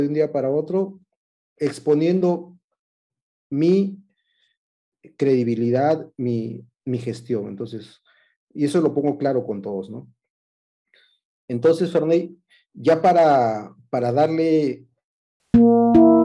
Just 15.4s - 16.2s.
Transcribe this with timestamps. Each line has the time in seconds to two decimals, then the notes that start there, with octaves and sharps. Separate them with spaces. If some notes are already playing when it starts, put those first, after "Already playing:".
15.54 A#3
15.95 E4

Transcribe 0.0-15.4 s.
de un día para otro exponiendo mi credibilidad, mi, mi gestión. Entonces, y eso lo pongo claro con todos, ¿no? Entonces, Ferney, ya para, para darle,